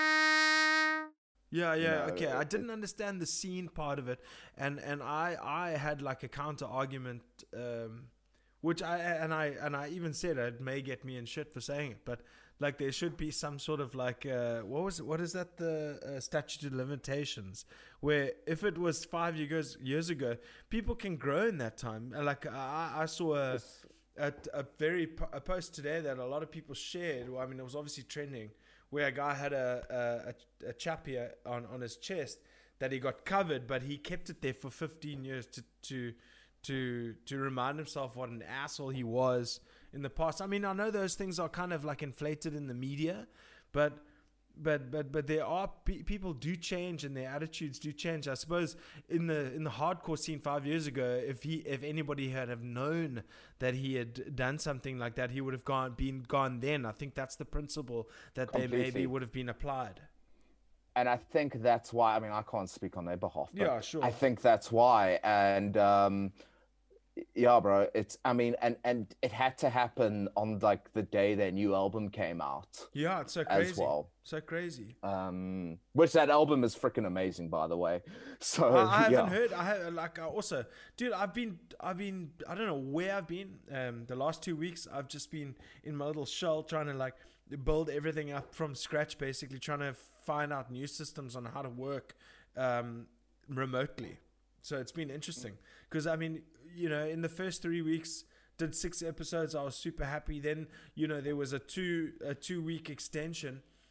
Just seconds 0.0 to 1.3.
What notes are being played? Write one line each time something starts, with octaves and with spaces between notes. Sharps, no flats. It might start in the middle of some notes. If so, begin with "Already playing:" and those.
Already playing: D#4